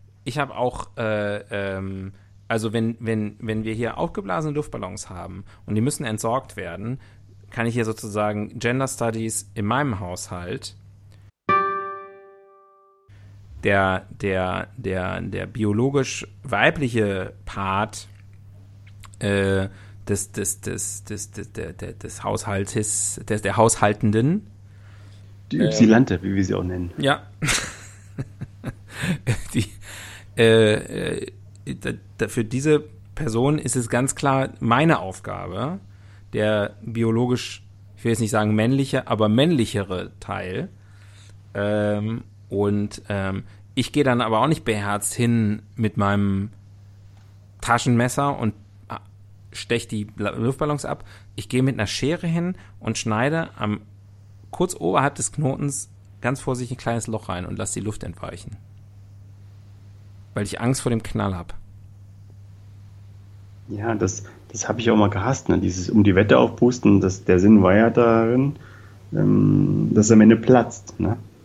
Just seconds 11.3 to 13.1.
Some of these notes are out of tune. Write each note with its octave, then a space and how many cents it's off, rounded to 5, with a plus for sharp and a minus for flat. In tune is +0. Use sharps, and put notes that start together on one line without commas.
G4 +0 D5 +0